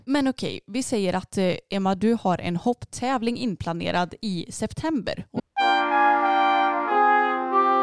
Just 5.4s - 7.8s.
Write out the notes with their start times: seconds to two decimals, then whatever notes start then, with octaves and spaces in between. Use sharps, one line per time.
5.58 A#3 D4 F4 G5
5.91 G#5
6.23 G5
6.87 C4 F4 G#4
7.51 G4